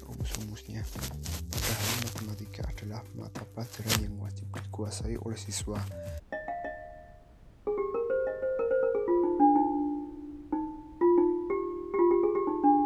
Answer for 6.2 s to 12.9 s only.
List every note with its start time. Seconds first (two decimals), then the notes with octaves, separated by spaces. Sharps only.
6.32 D#5
6.48 F5
6.64 D#5
7.67 G#4
7.78 G4
7.94 A#4
8.10 C5
8.27 D#5
8.42 C5
8.59 A#4
8.71 C5
8.83 A#4
8.95 G#4
9.08 F4
9.23 D#4
9.40 D4
9.56 D#4
10.52 D#4
11.01 F4
11.18 D#4
11.50 G4
11.94 G4
11.99 F4
12.11 G4
12.23 G#4
12.35 G4
12.47 D#4
12.63 D4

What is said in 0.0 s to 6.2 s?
rumus-rumusnya. Padahal matematika adalah mata pelajaran yang wajib dikuasai oleh siswa